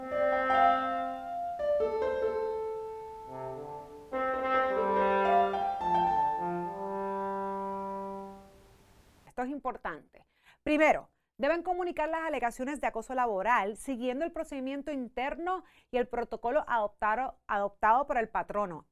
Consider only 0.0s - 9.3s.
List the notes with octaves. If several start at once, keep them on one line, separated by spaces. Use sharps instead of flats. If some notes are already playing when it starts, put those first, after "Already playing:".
Already playing: C4
D5
G5
G5
F5
D5
A4
C5
A4
C3
D3
C4 C5
C5
C4
C5
G3
A4
C5
F5
G5
F3 A5
G5
D3 A5
F3
G3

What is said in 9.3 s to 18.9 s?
Esto es importante. Primero, deben comunicar las alegaciones de acoso laboral siguiendo el procedimiento interno y el protocolo adoptado, por el patrono.